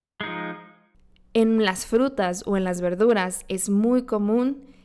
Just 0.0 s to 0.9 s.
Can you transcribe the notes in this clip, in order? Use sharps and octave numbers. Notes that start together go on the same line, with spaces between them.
F3 G#3 D#4